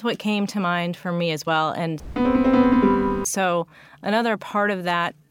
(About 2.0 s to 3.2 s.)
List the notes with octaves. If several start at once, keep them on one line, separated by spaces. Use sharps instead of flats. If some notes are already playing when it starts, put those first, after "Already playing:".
B3
C4
B3
C4
B3
C4
B3
G3